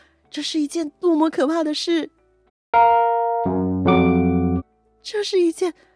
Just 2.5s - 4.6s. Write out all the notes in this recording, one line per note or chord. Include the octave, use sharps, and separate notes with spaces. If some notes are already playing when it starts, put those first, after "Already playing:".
A#4 F5
F#2
F2 F#3 F#5 D6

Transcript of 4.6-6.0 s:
这是一件